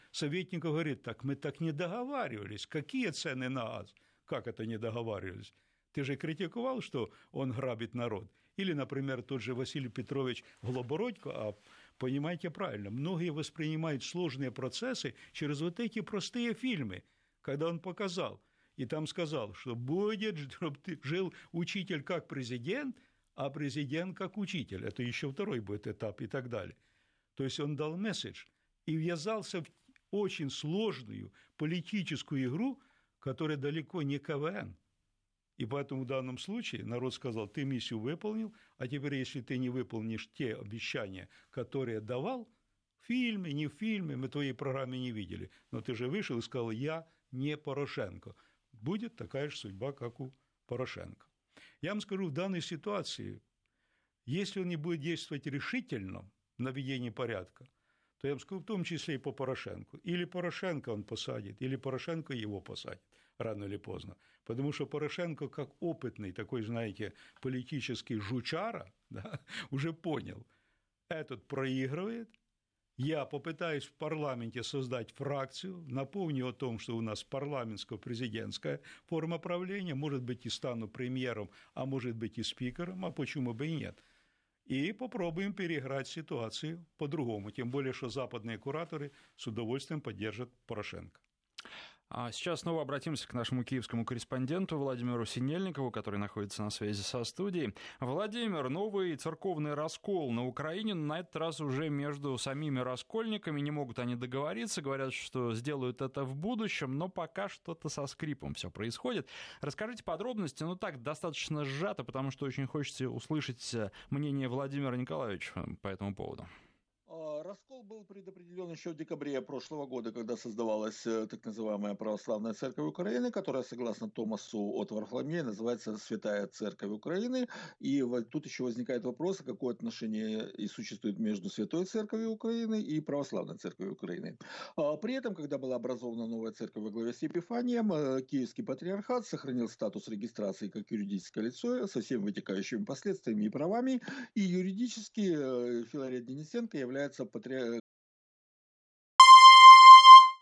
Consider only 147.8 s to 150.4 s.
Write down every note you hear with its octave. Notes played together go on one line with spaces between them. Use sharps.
C6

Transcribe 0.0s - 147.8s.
советников говорит, так мы так не договаривались, какие цены на газ, как это не договаривались. Ты же критиковал, что он грабит народ. Или, например, тот же Василий Петрович Глобородько, а понимаете правильно, многие воспринимают сложные процессы через вот эти простые фильмы, когда он показал, и там сказал, что будет, чтобы жил учитель как президент, а президент как учитель. Это еще второй будет этап и так далее. То есть он дал месседж и ввязался в очень сложную политическую игру, которая далеко не КВН– и поэтому в данном случае народ сказал, ты миссию выполнил, а теперь, если ты не выполнишь те обещания, которые давал, в фильме, не в фильме, мы твоей программе не видели, но ты же вышел и сказал, я не Порошенко. Будет такая же судьба, как у Порошенко. Я вам скажу, в данной ситуации, если он не будет действовать решительно на ведение порядка, то в том числе и по Порошенко. Или Порошенко он посадит, или Порошенко его посадит рано или поздно. Потому что Порошенко, как опытный такой, знаете, политический жучара, да, уже понял, этот проигрывает, я попытаюсь в парламенте создать фракцию, напомню о том, что у нас парламентско-президентская форма правления, может быть, и стану премьером, а может быть, и спикером, а почему бы и нет. И попробуем переиграть ситуацию по-другому, тем более, что западные кураторы с удовольствием поддержат Порошенко. А сейчас снова обратимся к нашему киевскому корреспонденту Владимиру Синельникову, который находится на связи со студией. Владимир, новый церковный раскол на Украине, на этот раз уже между самими раскольниками, не могут они договориться, говорят, что сделают это в будущем, но пока что-то со скрипом все происходит. Расскажите подробности, ну так, достаточно сжато, потому что очень хочется услышать мнение Владимира Николаевича по этому поводу. А, раскол был предопределен еще в декабре прошлого года, когда создавалась э, так называемая Православная Церковь Украины, которая, согласно Томасу от Варфоломея, называется Святая Церковь Украины. И тут еще возникает вопрос, какое отношение и существует между Святой Церковью Украины и Православной Церковью Украины. А, при этом, когда была образована новая церковь во главе с Епифанием, э, Киевский патриархат сохранил статус регистрации как юридическое лицо со всеми вытекающими последствиями и правами, и юридически э, Филарет Денисенко является является патри...